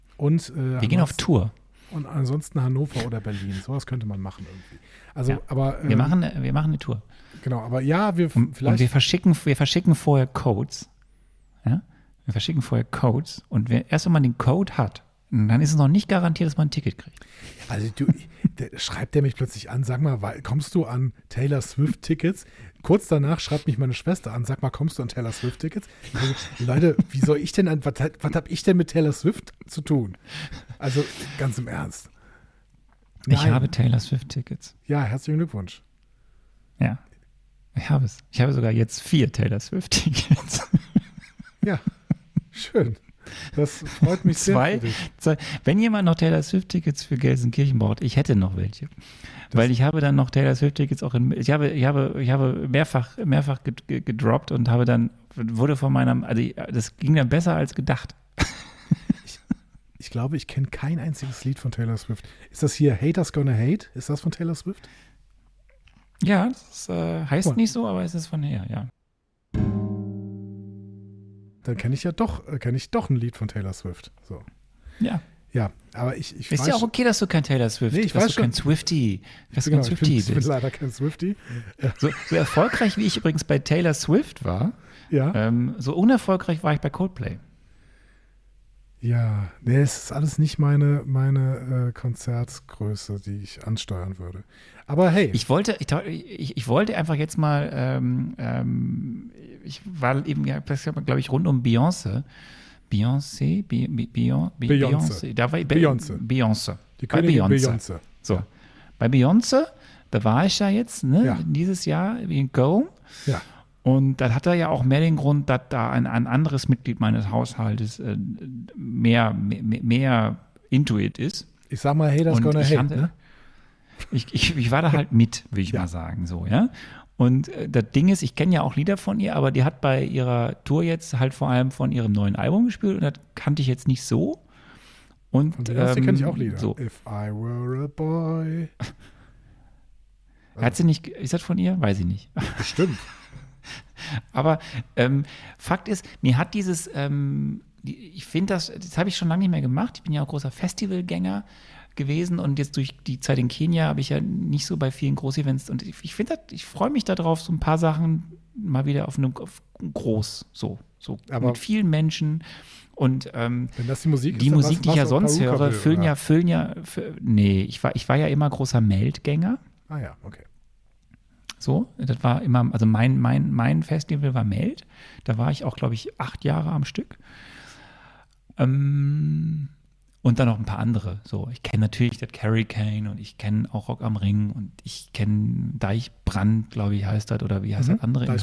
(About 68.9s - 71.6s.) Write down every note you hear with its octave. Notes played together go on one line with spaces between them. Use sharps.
G#2 G3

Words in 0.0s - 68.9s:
Und, äh, wir gehen auf Tour. Und ansonsten Hannover oder Berlin. Sowas könnte man machen irgendwie. Also, ja. aber. Ähm, wir, machen, wir machen eine Tour. Genau, aber ja, wir und, vielleicht. Und wir verschicken, wir verschicken vorher Codes. Ja? Wir verschicken vorher Codes. Und wer, erst wenn man den Code hat, dann ist es noch nicht garantiert, dass man ein Ticket kriegt. Also du, der, schreibt der mich plötzlich an, sag mal, kommst du an Taylor Swift Tickets? Kurz danach schreibt mich meine Schwester an, sag mal, kommst du an Taylor Swift Tickets? Also, Leute, wie soll ich denn an, was, was habe ich denn mit Taylor Swift zu tun? Also ganz im Ernst. Ich Nein. habe Taylor Swift Tickets. Ja, herzlichen Glückwunsch. Ja. Ich habe es. Ich habe sogar jetzt vier Taylor Swift Tickets. Ja, schön. Das freut mich sehr. Zwei, dich. zwei. Wenn jemand noch Taylor Swift Tickets für Gelsenkirchen braucht, ich hätte noch welche. Weil ich habe dann noch Taylor Swift Tickets auch in, ich habe, ich habe, ich habe mehrfach, mehrfach ged- ge- gedroppt und habe dann, wurde von meinem, also ich- das ging dann besser als gedacht. Ich glaube, ich kenne kein einziges Lied von Taylor Swift. Ist das hier Haters Gonna Hate? Ist das von Taylor Swift? Ja, das äh, heißt Cool. nicht so, aber es ist von her, ja.